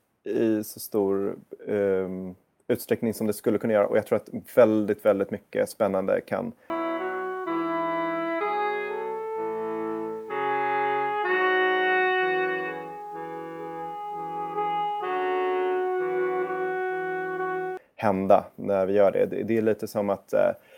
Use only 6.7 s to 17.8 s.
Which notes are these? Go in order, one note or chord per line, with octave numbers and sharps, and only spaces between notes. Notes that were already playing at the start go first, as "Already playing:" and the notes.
Already playing: B2 F#3 E4
F#4
G#2 E3 E4
B2 F#3 G#4
A4
A2 E3
F#2 C#3 F#3 G#4
G#2 F#3 F#4
F#2 E3
G#4
F#2 E3
G#4
F#2 E3
G#4
F#2 D3 F#3 F#4
F#2 E3
F#4
F#2 E3
F#4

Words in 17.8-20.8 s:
hända när vi gör det. Det, det är lite som att eh,